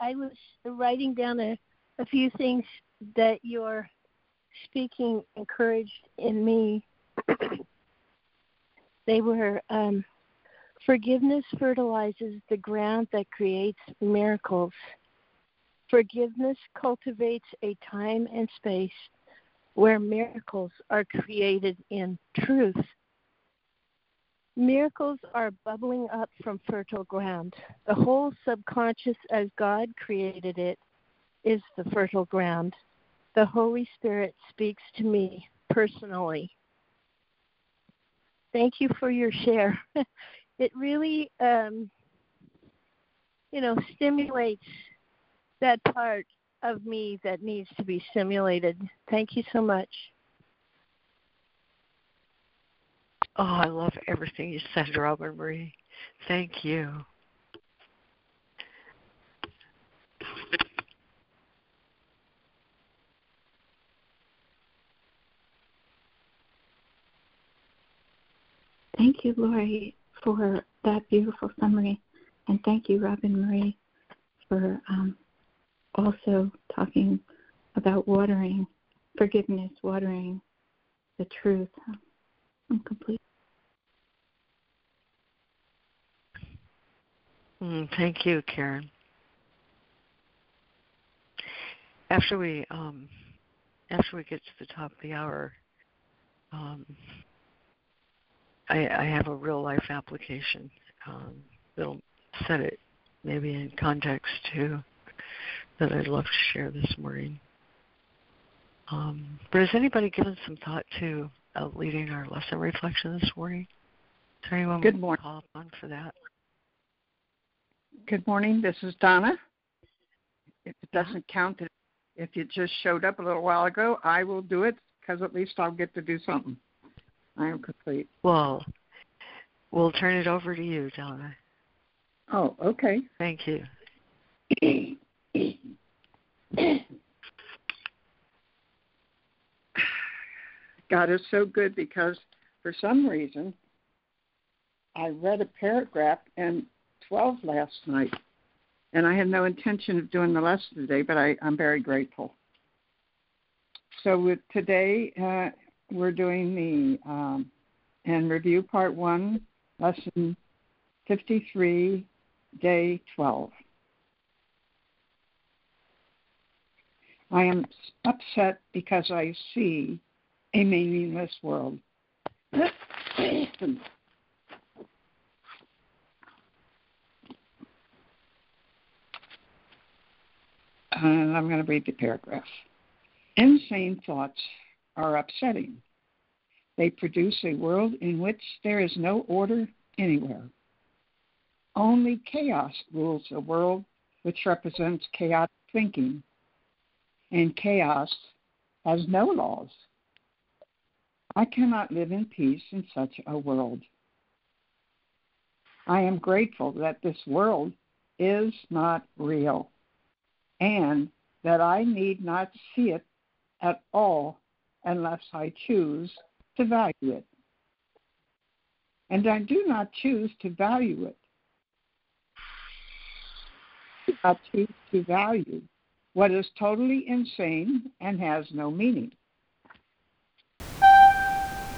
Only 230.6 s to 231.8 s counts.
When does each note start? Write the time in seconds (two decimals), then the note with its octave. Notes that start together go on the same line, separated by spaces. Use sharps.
230.83 G5